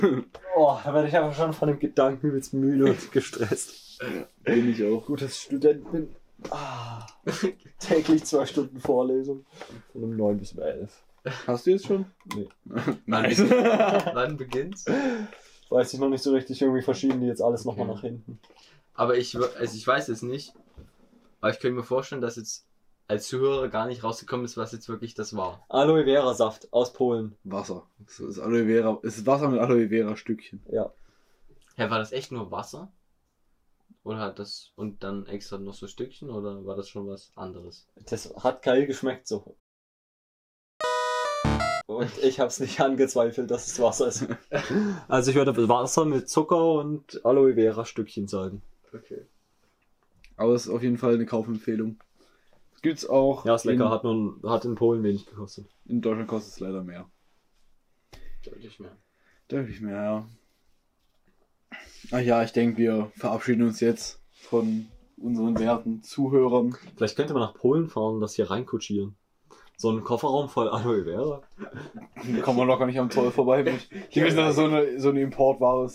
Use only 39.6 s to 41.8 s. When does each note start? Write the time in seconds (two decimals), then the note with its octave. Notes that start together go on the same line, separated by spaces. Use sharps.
40.81 B4 D#5
41.25 D5
41.45 D2 A2 D3
41.60 E5 F5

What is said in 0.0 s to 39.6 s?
oh, da werde ich einfach schon von dem Gedanken übelst müde und gestresst. Bin ich auch. Gut, dass ich Student bin. Ah, täglich zwei Stunden Vorlesung. Von um neun bis um elf. Hast du jetzt schon? Nee. Nice. Wann beginnt's? Weiß ich noch nicht so richtig, irgendwie verschieben die jetzt alles nochmal Okay. nach hinten. Aber ich, also ich weiß es nicht. Aber ich könnte mir vorstellen, dass jetzt als Zuhörer gar nicht rausgekommen ist, was jetzt wirklich das war. Aloe Vera Saft aus Polen. Wasser. Das ist Aloe Vera. Es ist Wasser mit Aloe Vera Stückchen. Ja. Hä, war das echt nur Wasser? Oder hat das und dann extra noch so Stückchen oder war das schon was anderes? Das hat geil geschmeckt so.